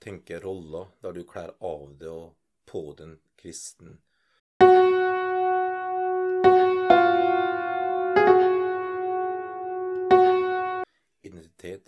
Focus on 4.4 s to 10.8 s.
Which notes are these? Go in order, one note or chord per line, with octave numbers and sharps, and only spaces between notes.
F#4
F#4
F4
G#4
F#4
F#4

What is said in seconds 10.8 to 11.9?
identitet,